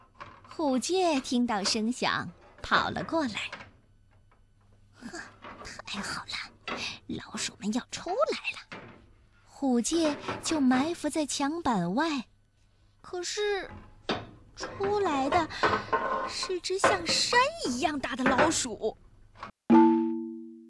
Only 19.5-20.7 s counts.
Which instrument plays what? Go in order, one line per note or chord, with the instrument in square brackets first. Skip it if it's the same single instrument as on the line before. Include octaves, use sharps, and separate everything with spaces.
[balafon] A#3 E4 A5